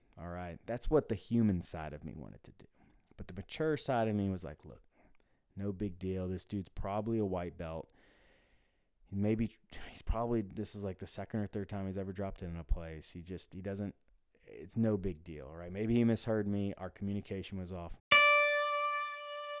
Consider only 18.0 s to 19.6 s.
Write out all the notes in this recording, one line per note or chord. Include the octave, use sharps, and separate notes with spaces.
D5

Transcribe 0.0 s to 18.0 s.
All right. That's what the human side of me wanted to do. But the mature side of me was like, look, no big deal. This dude's probably a white belt. Maybe he's probably this is like the second or third time he's ever dropped in a place. He just he doesn't. It's no big deal, right? Maybe he misheard me. Our communication was off.